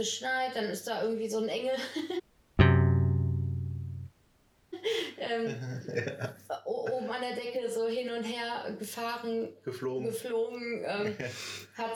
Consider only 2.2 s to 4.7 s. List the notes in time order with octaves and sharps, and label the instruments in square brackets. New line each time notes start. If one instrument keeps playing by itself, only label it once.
[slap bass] F#2 C3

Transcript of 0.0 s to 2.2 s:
geschneit, dann ist da irgendwie so ein Engel